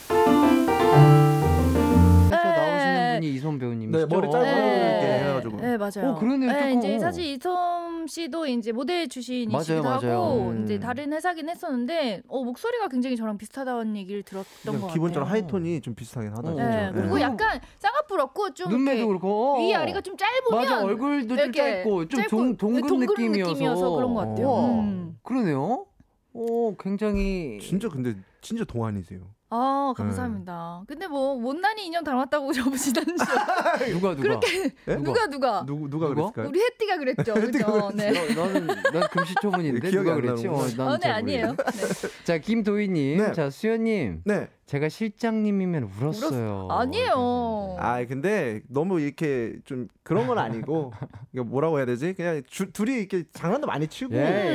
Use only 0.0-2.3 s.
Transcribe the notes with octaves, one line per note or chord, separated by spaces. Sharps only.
F4 A4
D4 F4
C4 E4
G4 A#4
F4 A4
D3 E4 G4
E2 G4 A#4
C4
A#3 D4
F2 A#3 D4